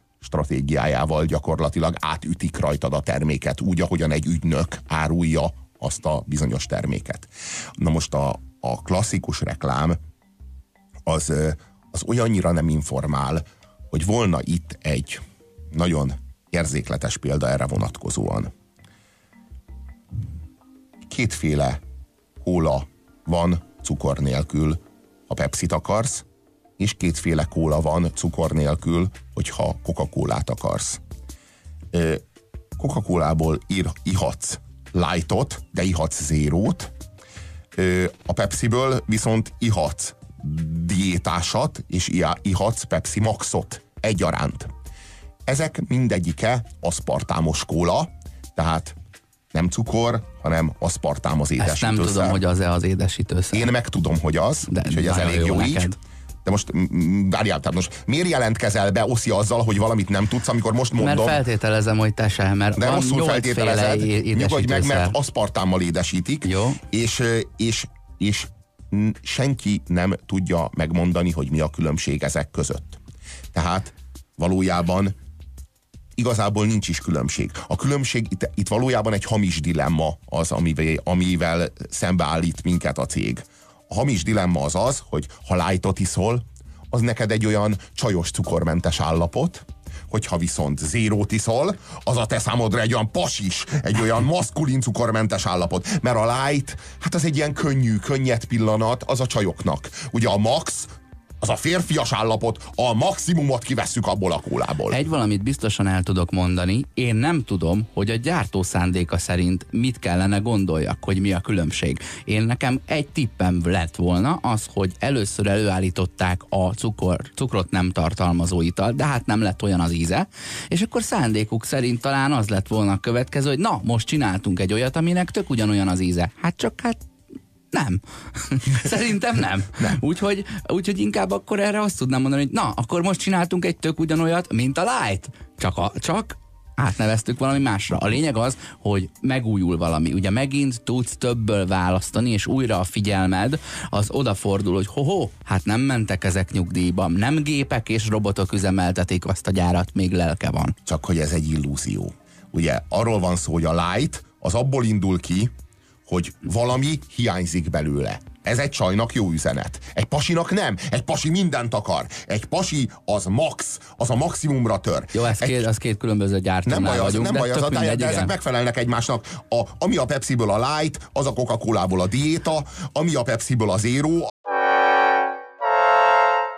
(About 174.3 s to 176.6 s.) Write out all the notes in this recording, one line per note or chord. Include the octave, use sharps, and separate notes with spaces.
C#4 F#4 A4 B4 D5 G5
A4 C5 C#5 E5 F5 A#5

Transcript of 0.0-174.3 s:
stratégiájával gyakorlatilag átütik rajtad a terméket, úgy, ahogyan egy ügynök árulja azt a bizonyos terméket. Na most a, a klasszikus reklám az, az olyannyira nem informál, hogy volna itt egy nagyon érzékletes példa erre vonatkozóan. Kétféle kóla van cukor nélkül, ha Pepsi-t akarsz, és kétféle kóla van cukor nélkül, hogyha Coca-Colát akarsz. Coca-Colából ihatsz lightot, de ihatsz zérót, a Pepsi-ből viszont ihatsz diétásat, és ihatsz Pepsi Maxot egyaránt. Ezek mindegyike aszpartámos kóla, tehát nem cukor, hanem aszpartám az édesítőszer. Ezt nem tudom, hogy az-e az édesítőszer. Én meg tudom, hogy az, De és hogy ez elég jó, jó így. De most várjál, tehát most miért jelentkezel be Oszi azzal, hogy valamit nem tudsz, amikor most mondom... Mert feltételezem, hogy te sem, mert De rosszul feltételezed, nyugodj meg, mert aszpartámmal édesítik, jó. És, és, és senki nem tudja megmondani, hogy mi a különbség ezek között. Tehát valójában igazából nincs is különbség. A különbség itt, itt valójában egy hamis dilemma az, amivel, amivel szembeállít minket a cég. A hamis dilemma az az, hogy ha lightot iszol, az neked egy olyan csajos cukormentes állapot, hogyha viszont zérót iszol, az a te számodra egy olyan pasis, egy olyan maszkulin cukormentes állapot. Mert a light, hát az egy ilyen könnyű, könnyed pillanat, az a csajoknak. Ugye a max, az a férfias állapot, a maximumot kivesszük abból a kólából. Egy valamit biztosan el tudok mondani, én nem tudom, hogy a gyártó szándéka szerint mit kellene gondoljak, hogy mi a különbség. Én nekem egy tippem lett volna az, hogy először előállították a cukor, cukrot nem tartalmazó ital, de hát nem lett olyan az íze, és akkor szándékuk szerint talán az lett volna a következő, hogy na, most csináltunk egy olyat, aminek tök ugyanolyan az íze. Hát csak hát nem. Szerintem nem. nem. Úgyhogy, úgyhogy inkább akkor erre azt tudnám mondani, hogy na, akkor most csináltunk egy tök ugyanolyat, mint a Light. Csak, a, csak átneveztük valami másra. A lényeg az, hogy megújul valami. Ugye megint tudsz többből választani, és újra a figyelmed az odafordul, hogy ho-ho, hát nem mentek ezek nyugdíjba, nem gépek és robotok üzemeltetik azt a gyárat, még lelke van. Csak hogy ez egy illúzió. Ugye arról van szó, hogy a light az abból indul ki, hogy valami hiányzik belőle. Ez egy csajnak jó üzenet. Egy pasinak nem. Egy pasi mindent akar. Egy pasi az max, az a maximumra tör. Jó, ez, egy, két, az két különböző gyártónál nem baj, az, vagyunk, nem baj, az mindegy, de ezek igen. megfelelnek egymásnak. A, ami a Pepsi-ből a Light, az a Coca-Cola-ból a Diéta, ami a Pepsi-ből a Zero,